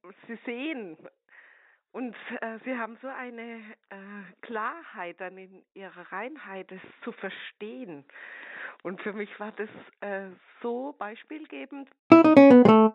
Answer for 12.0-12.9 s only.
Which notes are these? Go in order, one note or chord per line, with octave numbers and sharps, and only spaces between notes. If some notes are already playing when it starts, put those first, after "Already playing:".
E4
D#4
C#4
B3
G#3
A3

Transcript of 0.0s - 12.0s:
sie sehen. Und äh, sie haben so eine äh, Klarheit dann in ihrer Reinheit, es zu verstehen. Und für mich war das äh, so beispielgebend,